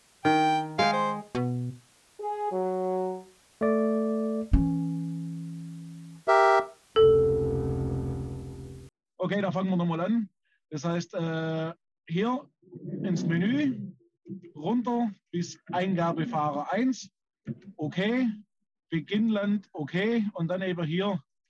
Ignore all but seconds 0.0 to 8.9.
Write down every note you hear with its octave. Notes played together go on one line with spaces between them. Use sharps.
D#3 G5
G#3 F5 G5
C5
B2
G#4
F#3
A3 D5
E3 C#4
G4 A#4 E5
F1 C#2 A4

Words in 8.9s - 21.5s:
Okay, da fangen wir nochmal an. Das heißt, äh, hier ins Menü, runter bis Eingabe Fahrer 1 okay, Beginnland, okay, und dann eben hier